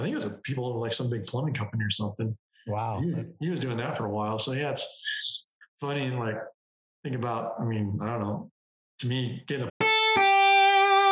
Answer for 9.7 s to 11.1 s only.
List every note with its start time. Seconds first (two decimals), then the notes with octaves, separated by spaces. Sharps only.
9.81 A4
10.17 G4